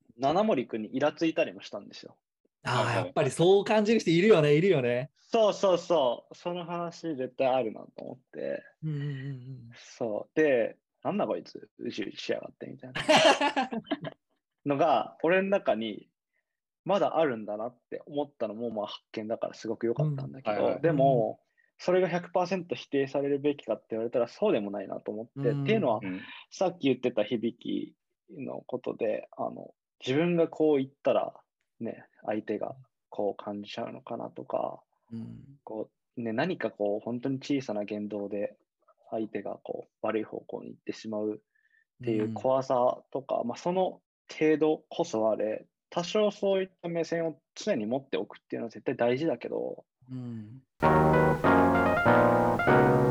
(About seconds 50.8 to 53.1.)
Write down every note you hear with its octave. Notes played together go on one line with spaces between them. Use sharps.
D#2 D#3 F#3 A#4
B4
F#2 F3 A#3 C#4 D#5
F5
D#5
F5
A#2 F3 B3 D#4
F5
C#2 B2 A#3 D#4 F#5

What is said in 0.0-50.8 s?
七森くんにイラついたりもしたんですよ。ああ、やっぱりそう感じる人いるよね、いるよね。そうそうそう。その話絶対あるなと思って。うんうんうんそう。で、なんだこいつ、うじうじしやがってみたいなのが、俺の中にまだあるんだなって思ったのも、まあ発見だからすごく良かったんだけど、でも、それが100%否定されるべきかって言われたらそうでもないなと思って、うん。っていうのは、うん。さっき言ってた響きのことで、あの、自分がこう言ったら、ね、相手がこう感じちゃうのかなとか、うん。こう、ね、何かこう、本当に小さな言動で、相手がこう、悪い方向に行ってしまうっていう怖さとか、まあ、その程度こそあれ、多少そういった目線を常に持っておくっていうのは絶対大事だけど、うん